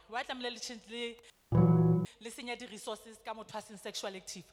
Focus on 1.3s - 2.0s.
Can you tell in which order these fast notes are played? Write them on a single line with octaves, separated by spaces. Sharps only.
A#2 E3 F#3